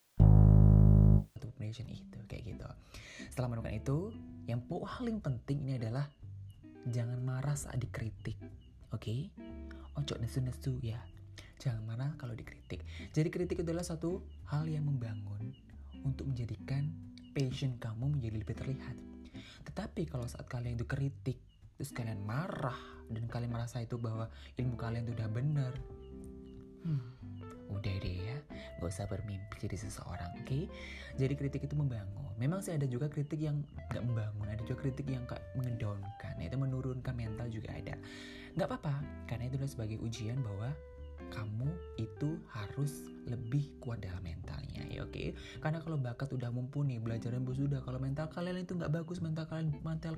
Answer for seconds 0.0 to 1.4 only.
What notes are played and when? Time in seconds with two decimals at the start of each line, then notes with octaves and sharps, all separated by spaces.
0.20 G#1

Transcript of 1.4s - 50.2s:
atau passion itu kayak gitu. Setelah menemukan itu, yang paling penting ini adalah jangan marah saat dikritik, oke? Okay? Ojo nesu-nesu ya. Jangan marah kalau dikritik. Jadi kritik itu adalah satu hal yang membangun untuk menjadikan passion kamu menjadi lebih terlihat. Tetapi kalau saat kalian itu kritik, terus kalian marah dan kalian merasa itu bahwa ilmu kalian itu udah benar, hmm, udah deh gak usah bermimpi jadi seseorang oke okay? jadi kritik itu membangun memang sih ada juga kritik yang gak membangun ada juga kritik yang kayak mengedownkan itu menurunkan mental juga ada nggak apa-apa karena itu adalah sebagai ujian bahwa kamu itu harus lebih kuat dalam mentalnya ya oke okay? karena kalau bakat udah mumpuni belajar dan sudah kalau mental kalian itu nggak bagus mental kalian mental